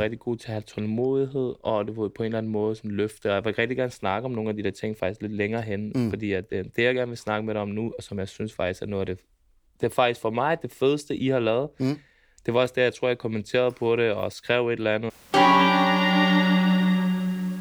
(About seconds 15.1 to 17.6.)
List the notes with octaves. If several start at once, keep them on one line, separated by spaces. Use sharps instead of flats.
F#3 C#4 D4 G4 C#5 G5 A#5 B5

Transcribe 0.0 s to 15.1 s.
rigtig gode til at have tålmodighed, og det var på en eller anden måde sådan løfte, og jeg vil rigtig gerne snakke om nogle af de der ting faktisk lidt længere hen, mm. fordi at, øh, det jeg gerne vil snakke med dig om nu, og som jeg synes faktisk er noget af det, det er faktisk for mig det fedeste, I har lavet, Mm. det var også det, jeg tror, jeg kommenterede på det, og skrev et eller andet